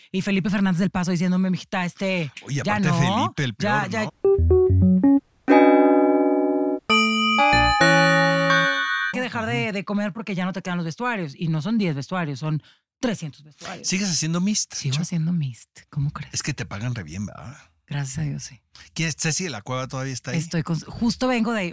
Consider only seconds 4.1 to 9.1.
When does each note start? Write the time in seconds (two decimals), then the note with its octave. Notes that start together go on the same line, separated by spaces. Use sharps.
4.25 G4
4.38 E2
4.51 F#4
4.70 F#2
4.82 F#3
5.04 C#4
5.48 C#4 D4 F#4 B4 D#5 G#5
6.90 A3 D#6 D7 F#7
7.38 D4 G#5
7.53 A#1 A6
7.81 E3 C#4 F#6 A#6
8.50 C#6 F#6 G6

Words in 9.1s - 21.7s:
que dejar de, de comer porque ya no te quedan los vestuarios. Y no son 10 vestuarios, son 300 vestuarios. ¿Sigues haciendo mist? Sigo haciendo Mist, ¿cómo crees? Es que te pagan re bien, ¿verdad? Gracias a Dios, sí. ¿Quién es Ceci de la Cueva todavía está ahí? Estoy con- justo vengo de ahí.